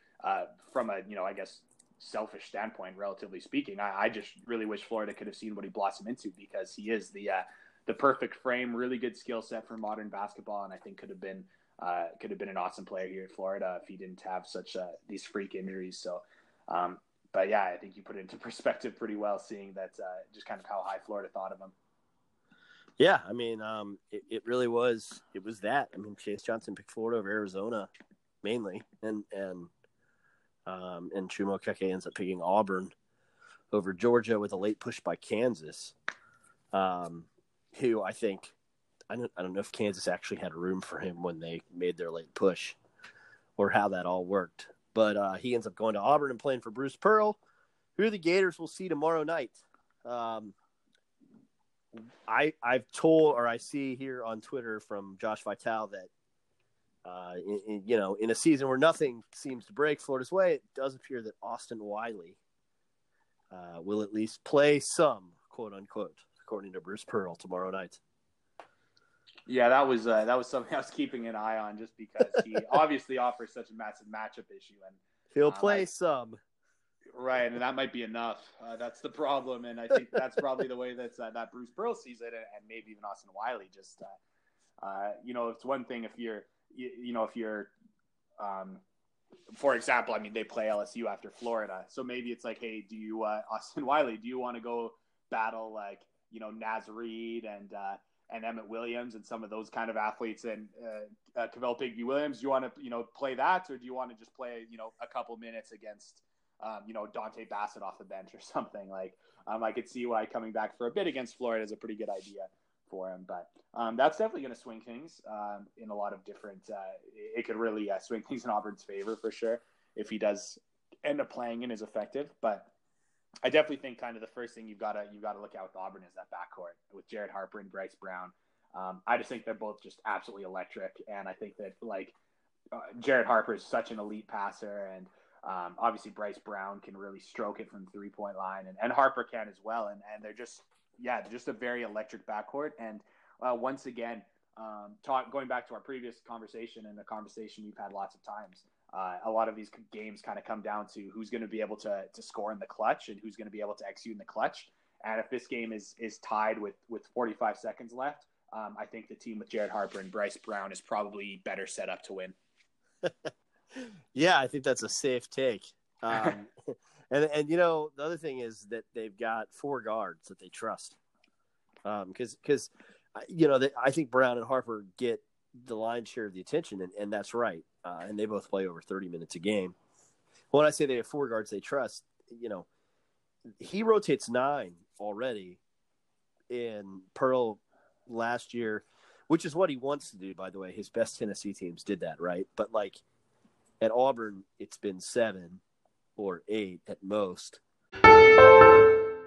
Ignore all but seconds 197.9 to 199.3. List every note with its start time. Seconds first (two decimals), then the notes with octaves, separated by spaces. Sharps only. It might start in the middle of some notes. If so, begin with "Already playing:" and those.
198.04 A4
198.38 C5
198.61 A4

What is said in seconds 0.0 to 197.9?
uh, from a you know, I guess selfish standpoint, relatively speaking, I, I, just really wish Florida could have seen what he blossomed into because he is the uh, the perfect frame, really good skill set for modern basketball, and I think could have been uh, could have been an awesome player here at Florida if he didn't have such uh, these freak injuries. So, um, but yeah, I think you put it into perspective pretty well, seeing that uh, just kind of how high Florida thought of him. Yeah, I mean, um, it, it really was. It was that. I mean, Chase Johnson picked Florida over Arizona, mainly, and and um, and Chuma Okeke ends up picking Auburn over Georgia with a late push by Kansas, um, who I think I don't I don't know if Kansas actually had room for him when they made their late push, or how that all worked. But uh, he ends up going to Auburn and playing for Bruce Pearl, who the Gators will see tomorrow night. Um, I I've told or I see here on Twitter from Josh Vitale that uh, in, in, you know in a season where nothing seems to break Florida's way, it does appear that Austin Wiley uh, will at least play some quote unquote, according to Bruce Pearl tomorrow night. Yeah, that was uh, that was something I was keeping an eye on just because he obviously offers such a massive matchup issue, and he'll um, play I, some. Right, and that might be enough. Uh, that's the problem, and I think that's probably the way that uh, that Bruce Pearl sees it, and maybe even Austin Wiley. Just uh, uh, you know, it's one thing if you're you, you know if you're um, for example, I mean, they play LSU after Florida, so maybe it's like, hey, do you, uh, Austin Wiley, do you want to go battle like you know Naz Reid and uh, and Emmett Williams and some of those kind of athletes and uh, uh, Kavell Bigby-Williams. Do you want to you know play that, or do you want to just play you know a couple minutes against um, you know Dontay Bassett off the bench or something like? Um, I could see why coming back for a bit against Florida is a pretty good idea for him, but um, that's definitely going to swing things um, in a lot of different. Uh, it could really uh, swing things in Auburn's favor for sure. if he does end up playing and is effective. But I definitely think kind of the first thing you've got to you've got to look at with Auburn is that backcourt with Jared Harper and Bryce Brown. Um, I just think they're both just absolutely electric, and I think that like uh, Jared Harper is such an elite passer, and um, obviously Bryce Brown can really stroke it from three point line, and, and Harper can as well, and and they're just yeah, just a very electric backcourt, and uh, once again, um, talk, going back to our previous conversation and the conversation we've had lots of times. Uh, a lot of these games kind of come down to who's going to be able to to score in the clutch and who's going to be able to execute in the clutch. And if this game is is tied with with 45 seconds left, um, I think the team with Jared Harper and Bryce Brown is probably better set up to win. yeah, I think that's a safe take. Um, and and you know the other thing is that they've got four guards that they trust. Because um, because you know they, I think Brown and Harper get the lion's share of the attention, and, and that's right. Uh, and they both play over 30 minutes a game. When I say they have four guards they trust, you know, he rotates nine already. In Pearl last year, which is what he wants to do, by the way. His best Tennessee teams did that, right? But like at Auburn, it's been seven or eight at most